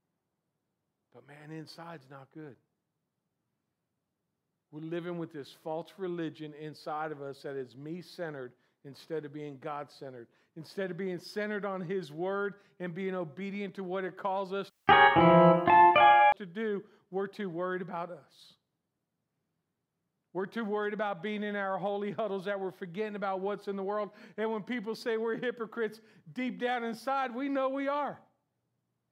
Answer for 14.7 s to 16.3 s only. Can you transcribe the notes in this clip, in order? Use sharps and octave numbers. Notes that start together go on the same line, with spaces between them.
G4 G#4 A#4 C#5
E3 F3 E4
F4 A5
D5 F5 G#5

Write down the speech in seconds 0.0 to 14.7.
But, man, inside's not good. We're living with this false religion inside of us that is me centered instead of being God centered. Instead of being centered on His Word and being obedient to what it calls us